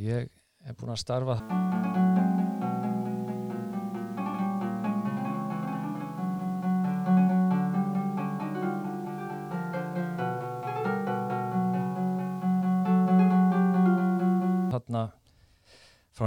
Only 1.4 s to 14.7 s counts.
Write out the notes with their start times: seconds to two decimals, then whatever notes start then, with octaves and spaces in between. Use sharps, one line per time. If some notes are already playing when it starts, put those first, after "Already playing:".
Already playing: A2
1.49 F#3 D4
1.72 A2
1.83 C#4
1.94 F#3
2.16 G#3 C4
2.38 G#3
2.61 B2
2.83 G#3
3.05 G#3
3.28 G#3
3.50 A#2
3.73 G3
3.94 A#2
4.17 G3 C#4
4.26 D4
4.34 G3 C#4
4.61 A#2
4.84 G#3 C#4
5.05 C#3
5.17 C4
5.25 E3 C#4
5.34 C4
5.50 E3 C#4
5.62 C4 C#4
5.72 C#3
5.83 D4
5.95 E3
6.00 C#4
6.17 F#3
6.39 F#3
6.62 F#3
6.84 D3 D4
7.06 F#3
7.17 C#4
7.29 F#3
7.50 D3
7.74 G3
7.95 G3
8.17 D3 C#4
8.40 D3 D#4
8.55 F#4
8.62 G3 F4
8.84 D3
9.06 D3
9.18 G4
9.30 D3
9.51 F3 A#4
9.73 D3 C5
9.95 F3 C5
10.18 B2 B4
10.40 B2
10.63 B2 G#4
10.76 A4
10.84 G3 A#4
11.06 B2 B4
11.30 B2 A#4
11.51 F#3
11.73 C#3
11.96 F#3
12.18 C#3
12.41 F#3
12.62 F#3
12.85 F#3 A4
13.07 F#3
13.19 G#4
13.30 F#3
13.52 F#3 G4
13.74 F#3
13.85 F4
13.97 F#3
14.19 F#3
14.41 F#3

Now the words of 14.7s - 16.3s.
þarna frá